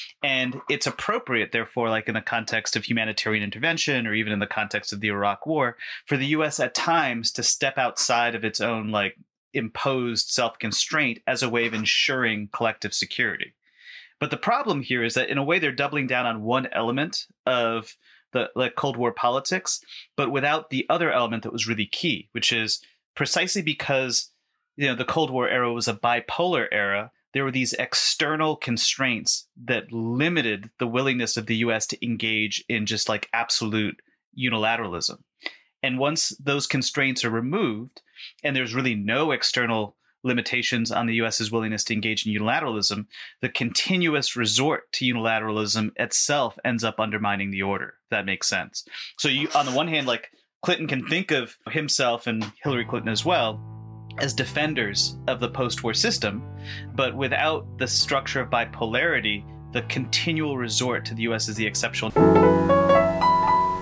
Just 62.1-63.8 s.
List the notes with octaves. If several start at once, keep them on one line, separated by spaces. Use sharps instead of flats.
F#2 E3 A4
A4
B4
C#5
C#5
E5
B5
A5
B5